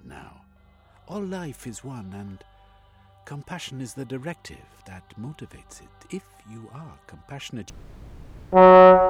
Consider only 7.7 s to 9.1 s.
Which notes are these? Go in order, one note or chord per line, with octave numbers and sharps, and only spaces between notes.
F#3